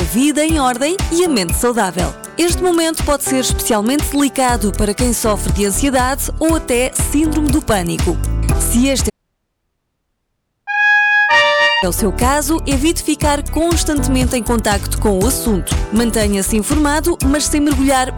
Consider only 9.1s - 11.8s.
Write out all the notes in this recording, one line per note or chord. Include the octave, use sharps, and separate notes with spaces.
G#5
D5 A#5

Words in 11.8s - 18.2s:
é o seu caso, evite ficar constantemente em contacto com o assunto. Mantenha-se informado, mas sem mergulhar